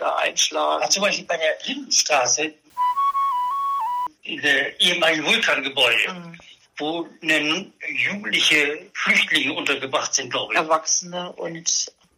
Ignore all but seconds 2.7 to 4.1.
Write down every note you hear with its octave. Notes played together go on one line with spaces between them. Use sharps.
B5
C#6
C#6
B5
C#6
A5
B5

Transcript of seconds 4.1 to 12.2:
in der ehemaligen Vulkangebäude. Mhm wo jugendliche Flüchtlinge untergebracht sind, glaube ich. Erwachsene und